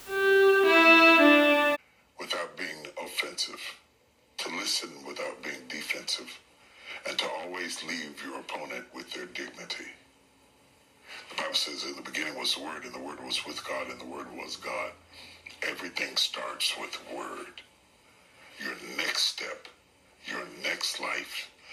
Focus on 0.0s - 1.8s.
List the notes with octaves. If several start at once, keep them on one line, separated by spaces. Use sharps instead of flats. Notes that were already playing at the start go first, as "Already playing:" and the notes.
G4
E4
D4